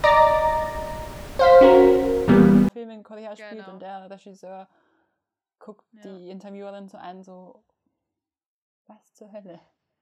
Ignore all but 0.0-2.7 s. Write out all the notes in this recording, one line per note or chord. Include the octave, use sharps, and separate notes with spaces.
D5 D#5 A#5 D6 A6 A#6
C5 F5 B6
C#4 F#4 A#4
A#2 E3 G3 B3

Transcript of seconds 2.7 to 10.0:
Film in Korea spielt Genau. und der Regisseur guckt Ja. die Interviewerin so an, so was zur Hölle?